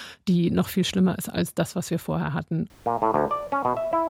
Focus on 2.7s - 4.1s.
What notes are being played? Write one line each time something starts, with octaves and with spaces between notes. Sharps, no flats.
A#2
A2
D2
D5
C#4
B2
E5
E4